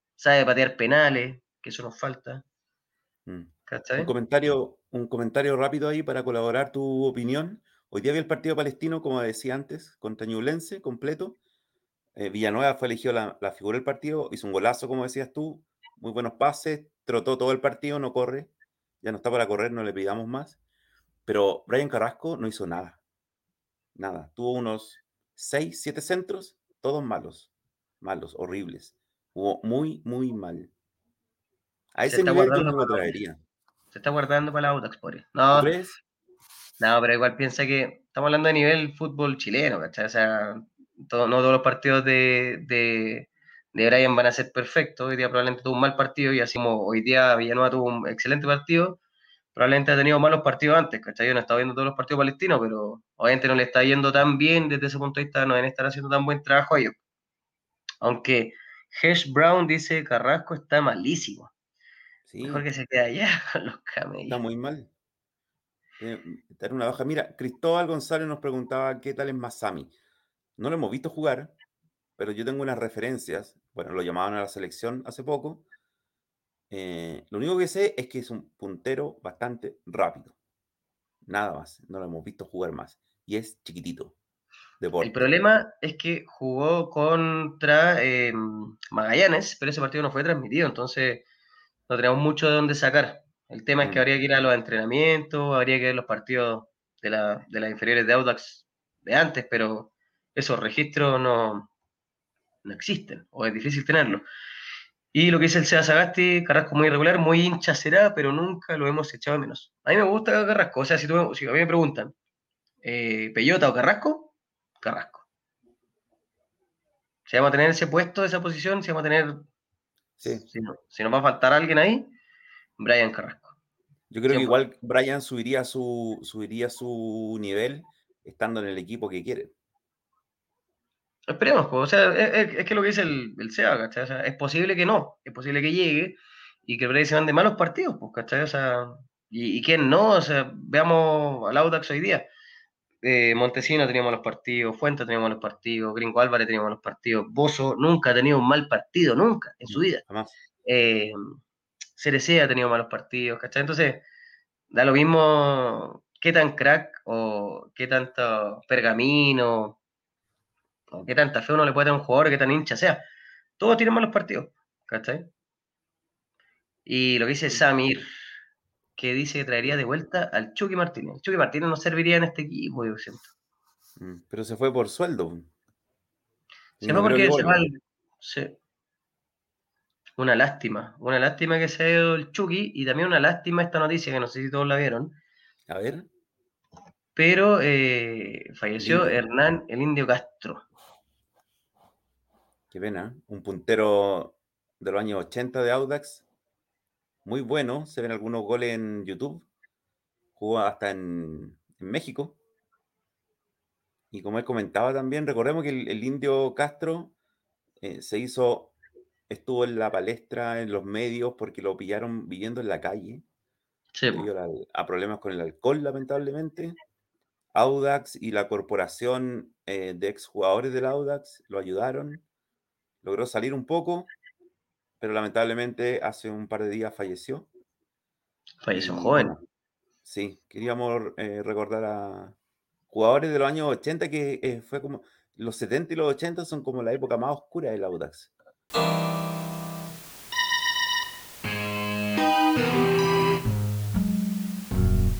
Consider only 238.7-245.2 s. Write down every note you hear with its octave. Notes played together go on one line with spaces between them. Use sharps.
D#3 E3 G3 A#3 C4 D4
B5 A#6
G#2 G#3
D#4 B4 G5
E2 C3 B3 A#4
G4
B5
G#2
F#3 G#3
D#1 F#2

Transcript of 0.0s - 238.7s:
sabe patear penales, que eso nos falta. Mm. Un comentario, un comentario rápido ahí para colaborar tu opinión. Hoy día vi el partido palestino, como decía antes, contra Ñublense, completo. Eh, Villanueva fue elegido la, la, figura del partido, hizo un golazo, como decías tú, muy buenos pases, trotó todo el partido, no corre ya no está para correr, no le pidamos más. Pero Brian Carrasco no hizo nada. Nada. Tuvo unos 6, 7 centros, todos malos. Malos, horribles. Jugó muy, muy mal. A ese nivel yo no lo traería. Se está guardando para la Audax, por No, no, pero igual piensa que estamos hablando de nivel fútbol chileno, ¿cachai? O sea, no todos los partidos de, de Brian van a ser perfectos. Hoy día probablemente tuvo un mal partido y así como hoy día Villanueva tuvo un excelente partido, probablemente ha tenido malos partidos antes, ¿cachai? Yo no he estado viendo todos los partidos palestinos, pero obviamente no le está yendo tan bien desde ese punto de vista, no deben estar haciendo tan buen trabajo a ellos. Aunque Hesh Brown dice Carrasco está malísimo. Mejor que se quede allá con los camellos. Está muy mal. Tener una baja. Mira, Cristóbal González nos preguntaba qué tal es Masami. No lo hemos visto jugar, pero yo tengo unas referencias. Bueno, lo llamaban a la selección hace poco. Eh, lo único que sé es que es un puntero bastante rápido. Nada más. No lo hemos visto jugar más. Y es chiquitito. El problema es que jugó contra eh, Magallanes, pero ese partido no fue transmitido, entonces no tenemos mucho de dónde sacar. El tema es que mm. habría que ir a los entrenamientos, habría que ver los partidos de, la, de las inferiores de Audax de antes, pero esos registros no, no existen, o es difícil tenerlos. Y lo que dice el Seba Sagasti, Carrasco muy irregular, muy hincha será, pero nunca lo hemos echado menos. A mí me gusta Carrasco, o sea, si, tú, si a mí me preguntan, eh, ¿Peyota o Carrasco? Carrasco. Si vamos a tener ese puesto, esa posición, si vamos a tener... Si, nos va a faltar alguien ahí, Brian Carrasco. Yo creo que igual Brian subiría su, subiría su nivel estando en el equipo que quiere. Esperemos, pues, o sea, es, que lo que dice el, el SEA, es posible que no, es posible que llegue y que Brian se mande malos partidos, pues, ¿cachai? O sea, y, y quién no, o sea, veamos al Audax hoy día. Eh, Montesino teníamos los partidos, Fuentes teníamos los partidos, Gringo Álvarez teníamos los partidos, Bozo nunca ha tenido un mal partido, nunca, en su vida. Eh, Cerecea ha tenido malos partidos, ¿cachai? Entonces, da lo mismo qué tan crack o qué tanto pergamino o qué tanta fe uno le puede dar a un jugador, qué tan hincha sea. Todos tienen malos partidos, ¿cachai? Y lo que dice Samir, que dice que traería de vuelta al Chucky Martínez. El Chucky Martínez no serviría en este equipo, yo siento. Mm, pero se fue por sueldo. Se fue porque se va sí. Una lástima, una lástima que se ha ido el Chucky y también una lástima esta noticia que no sé si todos la vieron. A ver. Pero eh, falleció Hernán el Indio Castro. Qué pena, un puntero de los años 80 de Audax muy bueno. Se ven algunos goles en YouTube. Jugó hasta en, México. Y como él comentaba también, recordemos que el, indio Castro eh, se hizo, estuvo en la palestra, en los medios, porque lo pillaron viviendo en la calle. Sí. a, problemas con el alcohol, lamentablemente. Audax y la corporación eh, de exjugadores del Audax lo ayudaron. Logró salir un poco, pero lamentablemente hace un par de días falleció. Falleció joven. Sí, queríamos eh, recordar a jugadores de los años 80 que eh, fue como los 70 y los 80 son como la época más oscura del Audax.